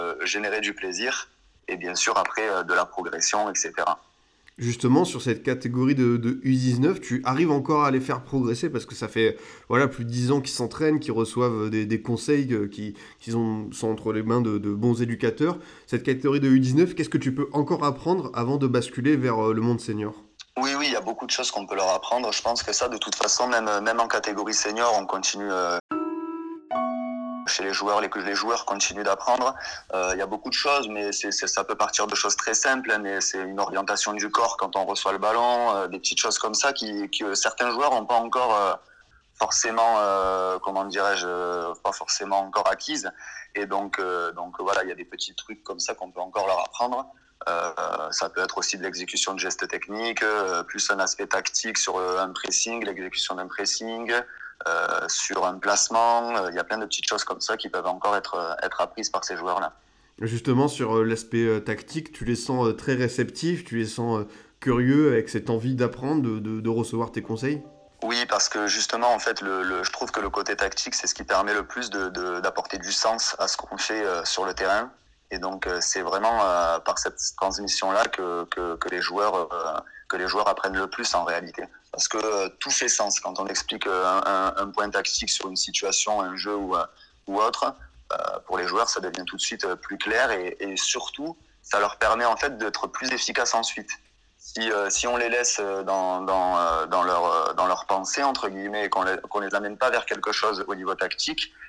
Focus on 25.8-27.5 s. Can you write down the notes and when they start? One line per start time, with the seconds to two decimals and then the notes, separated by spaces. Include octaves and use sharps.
25.91 D#4 E4 F#4 E6
26.71 B3 E5 F#5 C#6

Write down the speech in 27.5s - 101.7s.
chez les joueurs, les, joueurs continuent d'apprendre. Euh, il y a beaucoup de choses, mais ça peut partir de choses très simples, mais c'est une orientation du corps quand on reçoit le ballon, euh, des petites choses comme ça qui, qui certains joueurs n'ont pas encore forcément, euh, comment dirais-je, pas forcément encore acquises. Et donc, donc voilà, il y a des petits trucs comme ça qu'on peut encore leur apprendre. Euh, ça peut être aussi de l'exécution de gestes techniques, euh, plus un aspect tactique sur un pressing, l'exécution d'un pressing, euh, sur un placement. Il y a plein de petites choses comme ça qui peuvent encore être, être apprises par ces joueurs-là. Justement, sur l'aspect tactique, tu les sens très réceptifs, tu les sens curieux avec cette envie d'apprendre, de, de, de, recevoir tes conseils? Oui, parce que justement, en fait, le, le, je trouve que le côté tactique, c'est ce qui permet le plus d'apporter du sens à ce qu'on fait sur le terrain. Et donc euh, c'est vraiment euh, par cette transmission là que, que, que les joueurs euh, que les joueurs apprennent le plus en réalité. Parce que tout fait sens quand on explique un, un, point tactique sur une situation, un jeu ou, ou autre. pour les joueurs, ça devient tout de suite plus clair et, et surtout, ça leur permet en fait d'être plus efficaces ensuite. Si, si on les laisse dans, dans, dans, leur, dans leur pensée, entre guillemets, et qu'on les, les amène pas vers quelque chose au niveau tactique,